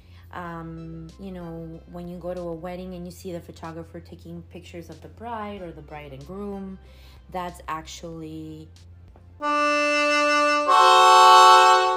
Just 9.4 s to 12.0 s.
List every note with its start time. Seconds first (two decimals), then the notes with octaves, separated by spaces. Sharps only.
9.42 D4
10.69 F#4 A4 C5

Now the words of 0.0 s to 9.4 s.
Um, you know, when you go to a wedding and you see the photographer taking pictures of the bride or the bride and groom, that's actually